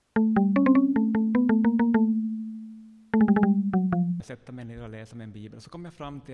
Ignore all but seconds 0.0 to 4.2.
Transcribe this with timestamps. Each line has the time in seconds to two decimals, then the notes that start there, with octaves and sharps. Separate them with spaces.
0.16 A3
0.36 G3
0.56 C#4
0.66 C4
0.75 C#4
0.96 A3
1.15 A3
1.35 B3
1.49 A3
1.65 A#3
1.79 A#3
1.94 A3
3.14 A3
3.21 G#3
3.28 G3
3.36 G#3
3.43 G3
3.73 F#3
3.92 F3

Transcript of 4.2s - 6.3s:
och sätter mig ner och läser min Bibel, så kommer jag fram till